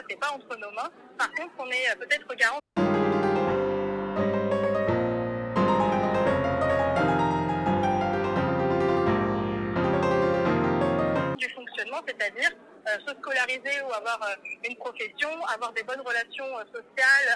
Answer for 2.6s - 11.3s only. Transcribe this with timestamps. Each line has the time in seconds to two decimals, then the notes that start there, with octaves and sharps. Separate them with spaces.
2.76 G2 D#3 G#3 C#4 F4
2.86 G4
2.94 G#4
3.02 G4
3.12 F4
3.23 G4
3.36 C5
3.47 G1 G2 G3 C4
4.16 G#2 G3 C#4 D#5
4.33 C5
4.51 C#5
4.63 C#5
4.75 D#5
4.87 A#1 A#2 F3 C4
5.56 G#1 G2 F3 G#3 C4 C6
5.68 A#5
5.80 G#5
5.92 G5
6.03 D#5
6.14 C5
6.26 F1 F2 C#3 C#5
6.44 F5
6.61 D#5
6.70 C#5
6.79 G#5
6.96 F2 C3 D#3 F5
7.08 G#5
7.19 A#5
7.31 A#5
7.49 G#5
7.66 G1 G2 F3 G#5
7.83 G5
8.01 F5
8.13 G4
8.24 C5
8.36 F2 C#3 G3 C4 G4
8.48 F4
8.59 G4
8.70 F4
8.80 G4
8.88 F4
8.97 G4
9.06 A#1 G#2 F3 A#3
9.76 F2 C#3 G#3 C4 F4
9.84 G4
9.93 C#5
10.03 C5
10.11 G4
10.22 F4
10.34 G4
10.45 F2 C3 D#3 A#3 F4
10.64 G4
10.81 C#5
10.99 D#5
11.16 C#3 F3 C4 C5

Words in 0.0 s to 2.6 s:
c'est pas entre nos mains. Par contre, on est euh, peut-être garant